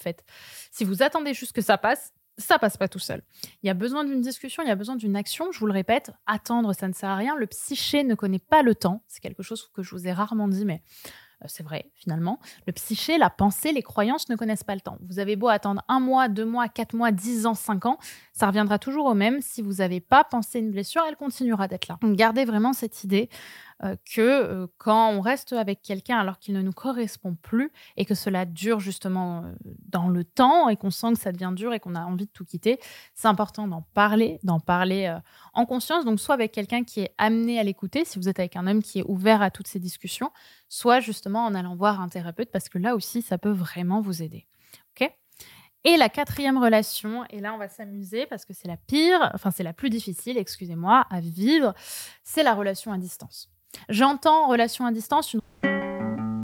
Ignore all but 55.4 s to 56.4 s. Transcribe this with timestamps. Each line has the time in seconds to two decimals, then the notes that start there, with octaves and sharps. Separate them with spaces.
55.63 G3 C#4
55.81 G3
56.00 A2
56.18 A2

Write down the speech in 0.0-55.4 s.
faites, si vous attendez juste que ça passe, ça passe pas tout seul. Il y a besoin d'une discussion, il y a besoin d'une action. Je vous le répète, attendre, ça ne sert à rien. Le psyché ne connaît pas le temps. C'est quelque chose que je vous ai rarement dit, mais c'est vrai, finalement. Le psyché, la pensée, les croyances ne connaissent pas le temps. Vous avez beau attendre un mois, deux mois, quatre mois, dix ans, cinq ans, ça reviendra toujours au même. Si vous n'avez pas pensé une blessure, elle continuera d'être là. Donc, gardez vraiment cette idée euh, que euh, quand on reste avec quelqu'un alors qu'il ne nous correspond plus et que cela dure justement euh, dans le temps et qu'on sent que ça devient dur et qu'on a envie de tout quitter, c'est important d'en parler, d'en parler en conscience. Donc soit avec quelqu'un qui est amené à l'écouter, si vous êtes avec un homme qui est ouvert à toutes ces discussions, soit justement en allant voir un thérapeute parce que là aussi, ça peut vraiment vous aider. Et la quatrième relation, et là on va s'amuser parce que c'est la pire, enfin c'est la plus difficile, excusez-moi, à vivre, c'est la relation à distance. J'entends relation à distance, une